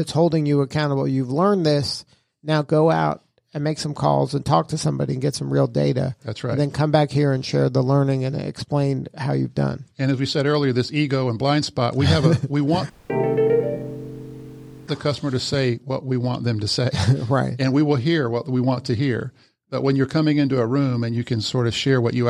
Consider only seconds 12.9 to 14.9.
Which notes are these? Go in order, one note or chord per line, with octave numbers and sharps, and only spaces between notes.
C3 D#3 A3 G4
A4
A4
A#4
D5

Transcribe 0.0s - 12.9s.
that's holding you accountable. You've learned this. Now go out and make some calls and talk to somebody and get some real data. That's right. And then come back here and share the learning and explain how you've done. And as we said earlier, this ego and blind spot, we have a we want